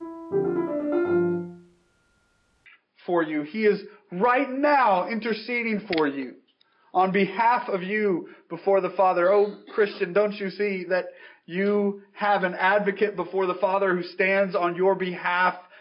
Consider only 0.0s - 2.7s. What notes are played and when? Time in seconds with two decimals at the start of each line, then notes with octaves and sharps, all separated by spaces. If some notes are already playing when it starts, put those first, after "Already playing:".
Already playing: E4
0.30 F2 D3 G3 G4
0.44 F4
0.56 E4
0.67 D4
0.80 D4
0.92 F4
1.05 G2 F3 F4